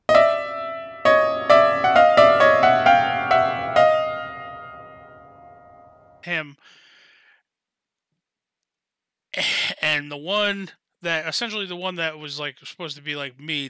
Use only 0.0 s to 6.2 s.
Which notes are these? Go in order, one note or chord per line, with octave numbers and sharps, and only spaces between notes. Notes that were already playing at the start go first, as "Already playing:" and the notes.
D#5
D5 E5
C#5 D#5
D5 E5
F#5
D#5 F5
D5 E5
C#5 D#5
E5 F#5
F5 G5
E5 F#5
D#5 F5